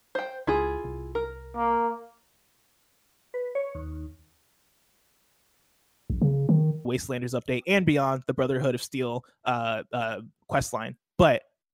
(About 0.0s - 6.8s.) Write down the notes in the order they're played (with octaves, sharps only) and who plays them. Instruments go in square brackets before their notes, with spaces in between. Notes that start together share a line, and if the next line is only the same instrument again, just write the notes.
[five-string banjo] C5 G5
[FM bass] C#2 [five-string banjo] E4 F4 G#4
[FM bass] C2
[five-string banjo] A#4
[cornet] A#3
[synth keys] B4
C#5
D#2
[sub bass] A#1
C#3
D#3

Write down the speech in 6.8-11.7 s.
Wastelanders update, and beyond the Brotherhood of Steel uh, uh, quest line. But